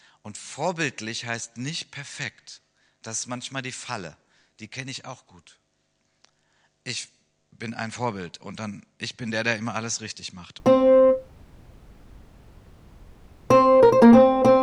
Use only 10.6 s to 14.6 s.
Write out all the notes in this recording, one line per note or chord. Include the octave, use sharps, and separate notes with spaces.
C4 C5
C4 C5
A#4
C5
A#3 A#4
C4 C5
C4 C5